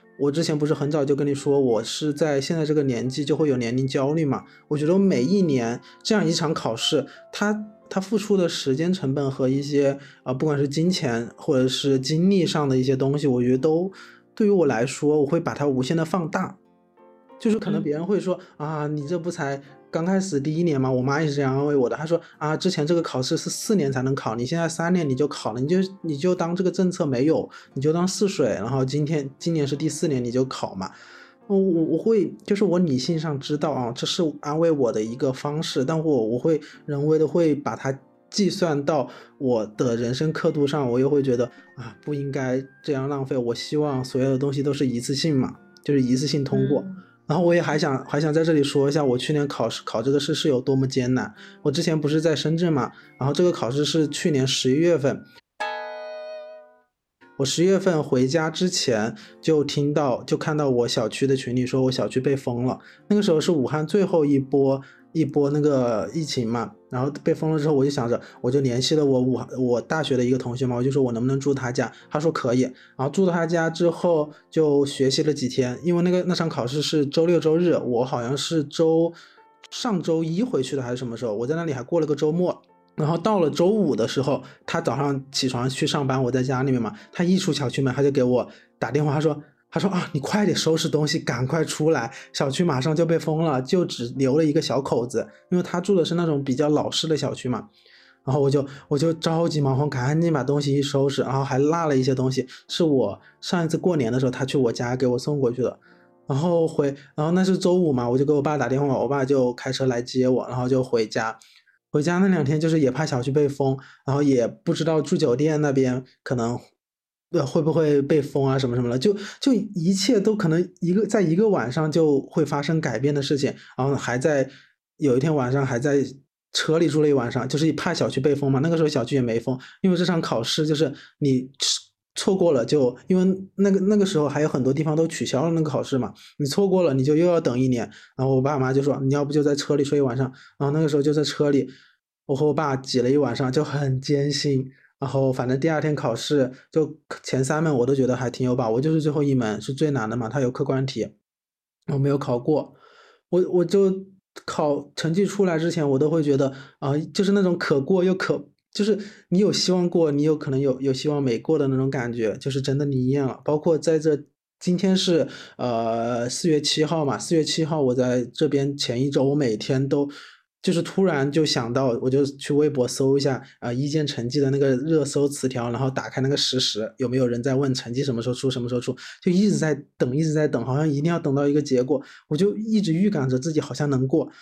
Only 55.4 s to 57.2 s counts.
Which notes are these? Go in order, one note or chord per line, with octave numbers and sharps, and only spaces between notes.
B3 A4 D#5 G#5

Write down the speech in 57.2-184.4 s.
我十一月份回家之前就听到就看到我小区的群里说我小区被封了，那个时候是武汉最后一波。一波那个疫情嘛，然后被封了之后，我就想着，我就联系了我我我大学的一个同学嘛，我就说我能不能住他家，他说可以，然后住到他家之后就学习了几天，因为那个那场考试是周六周日，我好像是周上周一回去的还是什么时候，我在那里还过了个周末，然后到了周五的时候，他早上起床去上班，我在家里面嘛，他一出小区门，他就给我打电话，他说。他说啊，你快点收拾东西，赶快出来，小区马上就被封了，就只留了一个小口子，因为他住的是那种比较老式的小区嘛。然后我就我就着急忙慌，赶紧把东西一收拾，然后还落了一些东西，是我上一次过年的时候他去我家给我送过去的。然后回，然后那是周五嘛，我就给我爸打电话，我爸就开车来接我，然后就回家。回家那两天就是也怕小区被封，然后也不知道住酒店那边可能呃会不会被封啊什么什么的，就就一切都可能一个在一个晚上就会发生改变的事情。然后还在有一天晚上还在车里住了一晚上，就是怕小区被封嘛。那个时候小区也没封，因为这场考试就是你。错过了就因为那个那个时候还有很多地方都取消了那个考试嘛，你错过了你就又要等一年。然后我爸妈就说你要不就在车里睡一晚上。然后那个时候就在车里，我和我爸挤了一晚上就很艰辛。然后反正第二天考试就前三门我都觉得还挺有把握，就是最后一门是最难的嘛，它有客观题，我没有考过。我我就考成绩出来之前我都会觉得啊，就是那种可过又可。就是你有希望过，你有可能有有希望没过的那种感觉，就是真的你厌了。包括在这今天是呃四月七号嘛，四月七号我在这边前一周，我每天都就是突然就想到，我就去微博搜一下啊一建成绩的那个热搜词条，然后打开那个实时，有没有人在问成绩什么时候出，什么时候出，就一直在等，一直在等，好像一定要等到一个结果，我就一直预感着自己好像能过，